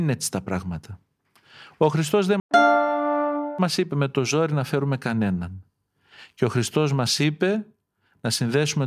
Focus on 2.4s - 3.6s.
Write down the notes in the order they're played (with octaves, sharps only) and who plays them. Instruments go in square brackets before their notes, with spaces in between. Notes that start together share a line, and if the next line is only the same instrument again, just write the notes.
[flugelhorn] D4 [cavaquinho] F5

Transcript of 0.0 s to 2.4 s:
είναι έτσι τα πράγματα. Ο Χριστός δεν